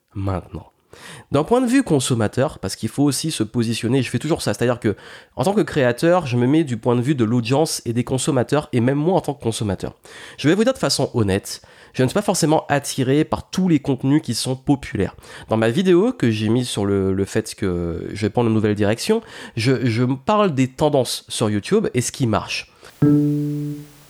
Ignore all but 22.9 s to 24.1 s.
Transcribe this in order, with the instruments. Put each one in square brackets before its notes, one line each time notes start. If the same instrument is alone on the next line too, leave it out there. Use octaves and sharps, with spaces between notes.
[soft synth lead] D3